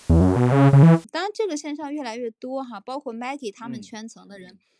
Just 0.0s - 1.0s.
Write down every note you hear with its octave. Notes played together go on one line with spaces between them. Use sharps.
E2
F#2
B2
C#3
C#3
E3